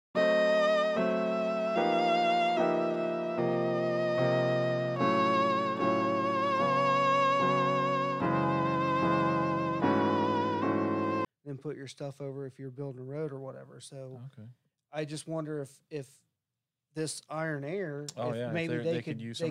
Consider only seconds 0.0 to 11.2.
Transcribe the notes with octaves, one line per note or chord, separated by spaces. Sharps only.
F#3 A3 C4 D#5
F#3 A3 C4 E5
F3 A#3 D#4 G4 B4 F5
F3 A#3 D#4 G4 B4 E5
E5
C3 F3 A#3 D#5
C3 F3 A#3
A2 F#3 A3 C#4 F4 C#5
A2 F#3 A3 C#4 F4 C#5
C#3 F#3 B3
C#3 F#3 B3
F#2 C#3 E3 G#3 C5
F#2 C#3 E3 G#3
G#2 E3 A3 C#4 F#4 B4
G#2 E3 A3 C#4 F#4 C5